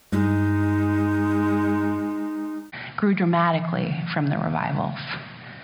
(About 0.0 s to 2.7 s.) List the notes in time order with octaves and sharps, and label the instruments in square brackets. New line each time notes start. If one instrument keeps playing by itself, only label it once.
[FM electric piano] G2 [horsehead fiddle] G#3 [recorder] D#4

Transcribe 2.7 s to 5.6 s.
grew dramatically from the revivals.